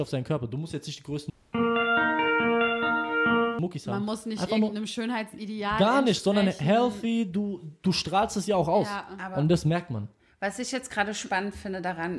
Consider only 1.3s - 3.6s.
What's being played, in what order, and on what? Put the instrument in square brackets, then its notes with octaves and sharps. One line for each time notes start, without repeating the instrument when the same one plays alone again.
[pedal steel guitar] A#3
F5
D#4
A#4
A#3
F5
D#4
A#4
A#3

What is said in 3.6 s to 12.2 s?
Muckis haben. Man muss nicht Einfach irgendeinem Schönheitsideal gar nicht, sondern healthy, du, du strahlst es ja auch aus. Ja. Aber- Und das merkt man. Was ich jetzt gerade spannend finde daran